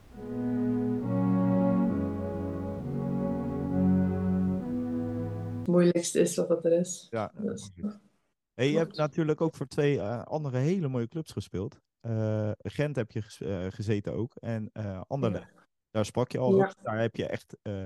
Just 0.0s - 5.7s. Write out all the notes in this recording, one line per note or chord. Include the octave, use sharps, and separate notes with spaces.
A#2 G#3 B3
A#2 F#3 A#3 C#4
F#2 E3 G#3 C#4
E2 C#3 F#3 A#3 C#4
F#2 C#3 F#3
G#2 E3 B3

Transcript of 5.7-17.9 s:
het moeilijkste is wat dat er is. Ja, Dus, Hey, je hebt natuurlijk ook voor twee eh, andere hele mooie clubs gespeeld. Eh, Gent heb je ges- eh, gezeten ook. En Anderlecht, daar sprak je al Ja. over. Daar heb je echt